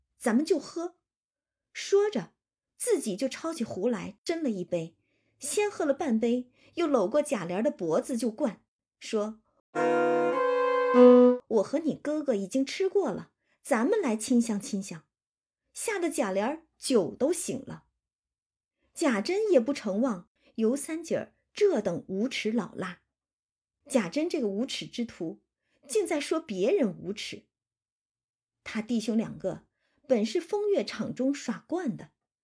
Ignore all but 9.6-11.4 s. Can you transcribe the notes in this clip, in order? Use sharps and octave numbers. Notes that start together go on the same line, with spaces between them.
D#3 B3 F4
C#4 B4 C5
B3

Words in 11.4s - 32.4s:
：“我和你哥哥已经吃过了，咱们来亲香亲香。”吓得贾琏酒都醒了，贾珍也不成望。尤三姐儿这等无耻老辣，贾珍这个无耻之徒，竟在说别人无耻。他弟兄两个本是风月场中耍惯的，